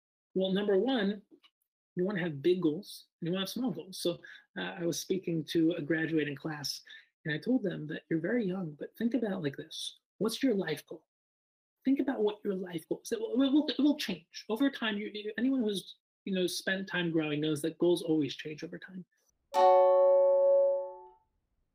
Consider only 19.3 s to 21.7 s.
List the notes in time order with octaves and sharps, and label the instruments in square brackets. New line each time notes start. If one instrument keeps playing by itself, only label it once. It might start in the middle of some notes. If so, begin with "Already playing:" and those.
[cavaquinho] F#4 A4 [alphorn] C#5